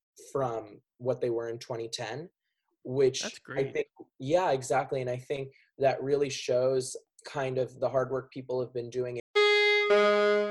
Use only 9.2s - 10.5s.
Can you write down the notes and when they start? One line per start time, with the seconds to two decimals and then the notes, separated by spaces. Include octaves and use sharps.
9.36 G#4
9.90 G#3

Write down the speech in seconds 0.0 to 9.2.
from what they were in 2010, which. I think, yeah, exactly. And I think that really shows kind of the hard work people have been doing.